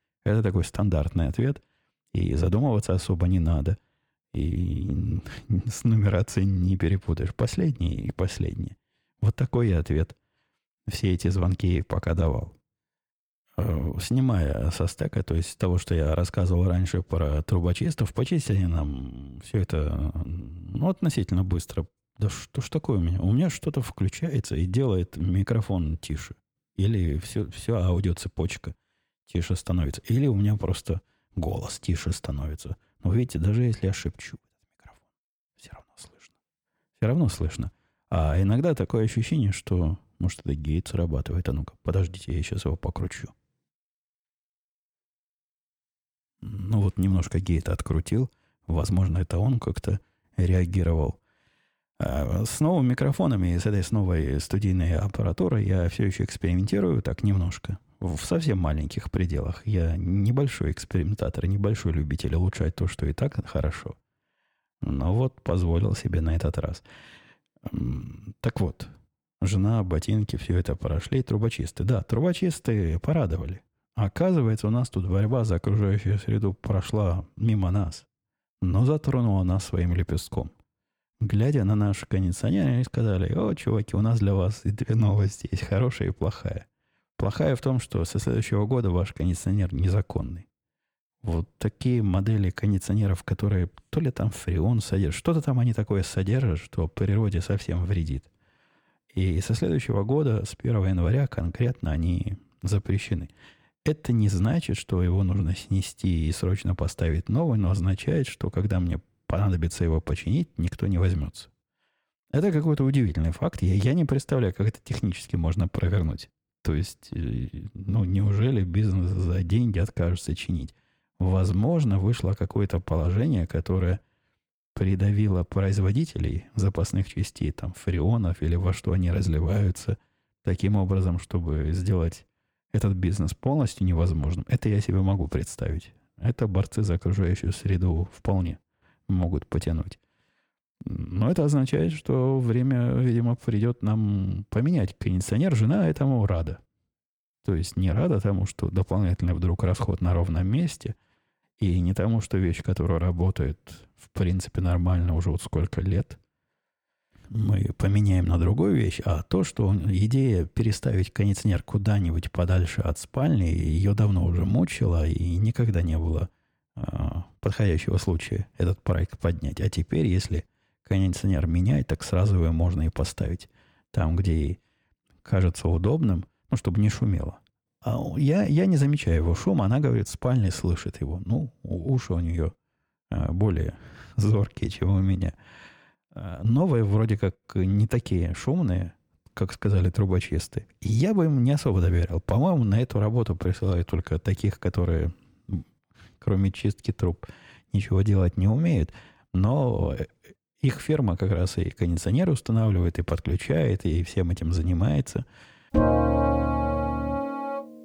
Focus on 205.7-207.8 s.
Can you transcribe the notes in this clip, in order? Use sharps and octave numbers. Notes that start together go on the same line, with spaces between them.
D2 A#2 A#3 C#4 D#4 C5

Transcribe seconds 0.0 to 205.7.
Это такой стандартный ответ, и задумываться особо не надо. И с нумерацией не перепутаешь. Последний и последний. Вот такой я ответ все эти звонки пока давал. Э, снимая со стека, то есть того, что я рассказывал раньше про трубочистов, почистили нам все это ну, относительно быстро. Да что ж такое у меня? У меня что-то включается и делает микрофон тише. Или все, все аудиоцепочка тише становится. Или у меня просто голос тише становится. Но видите, даже если я шепчу этот микрофон, все равно слышно. Все равно слышно. А иногда такое ощущение, что, может, это гейт срабатывает. А ну-ка, подождите, я сейчас его покручу. Ну вот немножко гейт открутил. Возможно, это он как-то реагировал. А с новыми микрофонами и с этой с новой студийной аппаратурой я все еще экспериментирую так немножко в совсем маленьких пределах. Я небольшой экспериментатор, небольшой любитель улучшать то, что и так хорошо. Но вот позволил себе на этот раз. Так вот, жена, ботинки, все это прошли. Трубочисты. Да, трубочисты порадовали. Оказывается, у нас тут борьба за окружающую среду прошла мимо нас. но затронула нас своим лепестком. Глядя на наш кондиционер, они сказали, о, чуваки, у нас для вас и две новости есть, хорошая и плохая. Плохая в том, что со следующего года ваш кондиционер незаконный. Вот такие модели кондиционеров, которые то ли там фреон содержат, что-то там они такое содержат, что природе совсем вредит. И со следующего года, с 1 января конкретно они запрещены. Это не значит, что его нужно снести и срочно поставить новый, но означает, что когда мне понадобится его починить, никто не возьмется. Это какой-то удивительный факт. Я, я не представляю, как это технически можно провернуть. То есть, э, ну, неужели бизнес за деньги откажется чинить? Возможно, вышло какое-то положение, которое придавило производителей запасных частей, там, фреонов или во что они разливаются, таким образом, чтобы сделать этот бизнес полностью невозможным. Это я себе могу представить. Это борцы за окружающую среду вполне могут потянуть. Но это означает, что время, видимо, придет нам поменять кондиционер. Жена этому рада. То есть не рада тому, что дополнительный вдруг расход на ровном месте, и не тому, что вещь, которая работает в принципе нормально уже вот сколько лет, мы поменяем на другую вещь, а то, что идея переставить кондиционер куда-нибудь подальше от спальни, ее давно уже мучила, и никогда не было э, подходящего случая этот проект поднять. А теперь, если кондиционер менять, так сразу его можно и поставить там, где кажется удобным, ну, чтобы не шумело. А я, я не замечаю его шума, она говорит, спальня слышит его. Ну, уши у нее э, более зоркие, чем у меня. Э, новые вроде как не такие шумные, как сказали трубочисты. И я бы им не особо доверял. По-моему, на эту работу присылают только таких, которые, кроме чистки труб, ничего делать не умеют. Но их фирма как раз и кондиционер устанавливает, и подключает, и всем этим занимается.